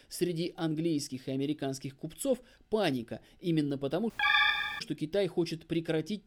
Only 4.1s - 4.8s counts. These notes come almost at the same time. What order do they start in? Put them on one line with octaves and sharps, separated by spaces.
G#5 D6 A6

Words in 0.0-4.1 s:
среди английских и американских купцов паника, именно потому,